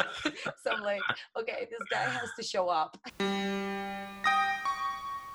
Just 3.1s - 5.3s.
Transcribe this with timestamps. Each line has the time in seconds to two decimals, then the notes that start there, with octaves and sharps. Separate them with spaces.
3.20 G3
4.24 G5 D#6 A#6
4.65 C#6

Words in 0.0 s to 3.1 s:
so I'm like, okay, this guy has to show up.